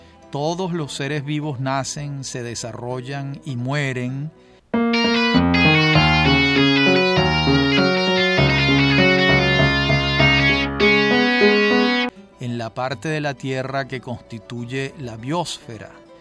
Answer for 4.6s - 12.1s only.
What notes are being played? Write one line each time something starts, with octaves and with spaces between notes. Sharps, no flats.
A#3
A#4
A#3
B4
F2
G#4
D#3
F#4
D#2 F4
C#3 F#4
C#3 G#4
B4
F#3
B4
D#2 A#4
C#3
G#4
F#3 A#4
A#4
F#3
F4
C#2 D#4
D#4
F4
C#3
F#4
G#4
F#3 F#4
F#4
C#2
F4
C#2
C#2
C#2 D#4
C#4
C#3
G#3 C#4
B3
G#3
B3